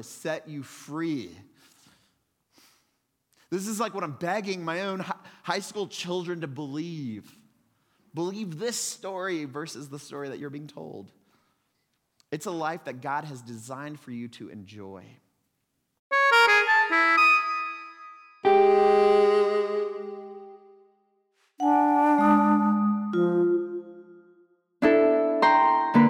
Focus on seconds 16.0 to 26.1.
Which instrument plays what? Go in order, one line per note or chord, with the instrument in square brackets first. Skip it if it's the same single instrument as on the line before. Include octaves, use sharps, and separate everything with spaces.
[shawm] C#5
A#4
G#4
A5
E4
D#6
[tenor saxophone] G#3 [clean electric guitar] G4
[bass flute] D4 [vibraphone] F#5 G#5
[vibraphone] G#3 D#6
[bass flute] F3 [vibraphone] F4
[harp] D4 E4 A4
G5 A#5 C6 C#6
D3 A#3 B4